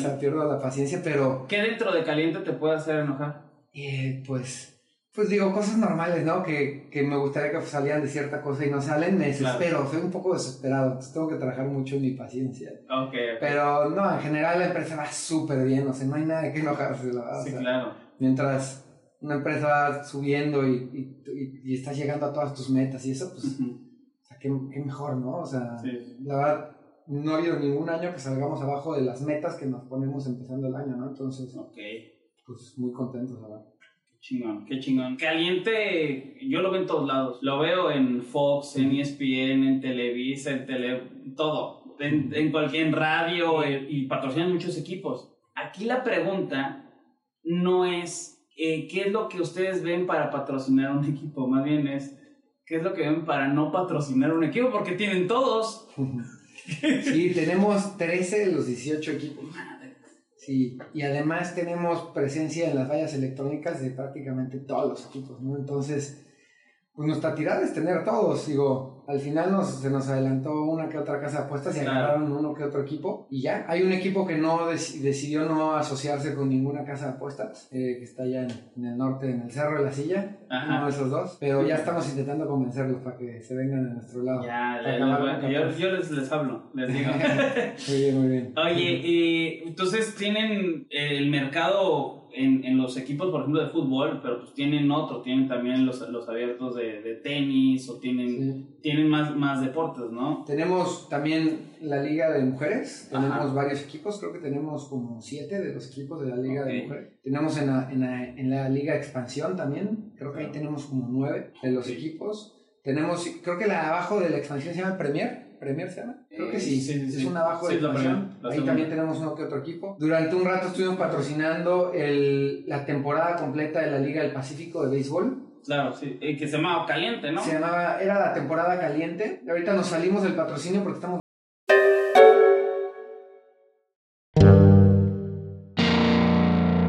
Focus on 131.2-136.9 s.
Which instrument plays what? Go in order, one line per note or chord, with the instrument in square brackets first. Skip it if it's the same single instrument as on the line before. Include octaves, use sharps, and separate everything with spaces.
[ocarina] G4 [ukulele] C5 D5 D#5
[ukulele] A4 C#5 F#5
[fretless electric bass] G2 D#3
[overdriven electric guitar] F2 A#3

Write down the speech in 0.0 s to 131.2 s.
O sea, pierdo la paciencia, pero ¿Qué dentro de caliente te puede hacer enojar? Eh, pues, pues digo, cosas normales, ¿no? Que, que me gustaría que salieran de cierta cosa y no salen, me desespero, soy un poco desesperado, entonces tengo que trabajar mucho en mi paciencia. Ok, ok. Pero no, en general la empresa va súper bien, o sea, no hay nada de qué enojarse, la verdad. o Sí, sea, claro. mientras una empresa va subiendo y, y, y- y estás llegando a todas tus metas y eso, pues, o sea, qué, qué mejor, ¿no? O sea, Sí. la verdad, no ha habido ningún año que salgamos abajo de las metas que nos ponemos empezando el año, ¿no? Entonces, Ok. Pues, muy contentos, la verdad. Qué chingón, qué chingón. Caliente, yo lo veo en todos lados. Lo veo en Fox, en ESPN, en Televisa, en tele, todo. En, en cualquier en radio eh, y patrocinan muchos equipos. Aquí la pregunta no es eh, qué es lo que ustedes ven para patrocinar un equipo, más bien es qué es lo que ven para no patrocinar un equipo, porque tienen todos. Sí, tenemos 13 de los 18 equipos. Sí, y además tenemos presencia en las vallas electrónicas de prácticamente todos los equipos, ¿no? Entonces, pues nuestra tirada es tener todos, digo, al final nos, se nos adelantó una que otra casa de apuestas y Claro. agarraron uno que otro equipo y ya. Hay un equipo que no dec- decidió no asociarse con ninguna casa de apuestas, eh, que está allá en, en el norte, en el Cerro de la Silla, Ajá. uno de esos dos. Pero ya estamos intentando convencerlos para que se vengan a nuestro lado. Ya, yo, Qatar. yo les, les hablo, les digo. Muy bien, muy bien. Oye, eh, entonces tienen el mercado en, en los equipos, por ejemplo, de fútbol, pero pues tienen otro, tienen también los, los abiertos de, de tenis o tienen, Sí. tienen más, más deportes, ¿no? Tenemos también la Liga de Mujeres, tenemos Ajá. varios equipos, creo que tenemos como siete de los equipos de la Liga de. Mujeres. Tenemos en la, en, la, en la Liga Expansión también, creo que ahí tenemos como nueve de los equipos. Tenemos, creo que la abajo de la expansión se llama Premier. ¿Premier se llama? Creo que Eh, sí, sí, sí, es un abajo de la Ahí también tenemos uno que otro equipo. Durante un rato estuvimos patrocinando el, la temporada completa de la Liga del Pacífico de béisbol. Claro, sí, eh, que se llama Caliente, ¿no? Se llamaba, era la temporada caliente. Y ahorita nos salimos del patrocinio porque estamos